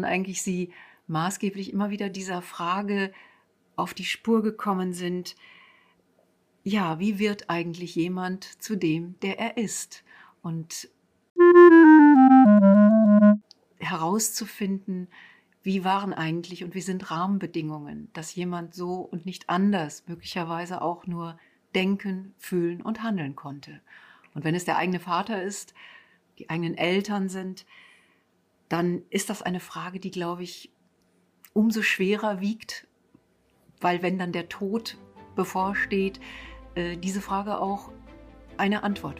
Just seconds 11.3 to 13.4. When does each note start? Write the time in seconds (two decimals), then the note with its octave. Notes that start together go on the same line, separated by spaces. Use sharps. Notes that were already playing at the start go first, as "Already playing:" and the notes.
11.39 F4
11.54 F4
11.70 E4
11.84 D#4
11.99 D4
12.15 C4
12.29 C4
12.45 G#3
12.60 G3
12.74 G#3
12.90 A3
13.05 G#3
13.20 G#3